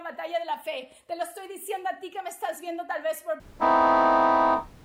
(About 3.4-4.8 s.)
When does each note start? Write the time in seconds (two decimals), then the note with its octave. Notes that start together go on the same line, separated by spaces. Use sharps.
3.60 A3 B3 C4 D#4 E4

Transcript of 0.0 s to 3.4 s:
batalla de la fe. Te lo estoy diciendo a ti que me estás viendo tal vez por